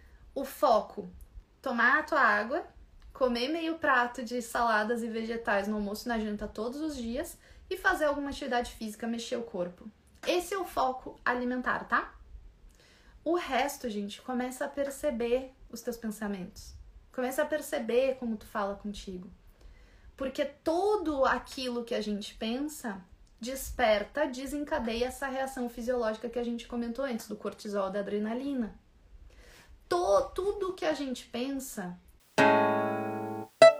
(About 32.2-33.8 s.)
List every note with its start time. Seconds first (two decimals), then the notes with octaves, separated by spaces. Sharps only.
32.38 A2 G#3 C#4
33.62 E5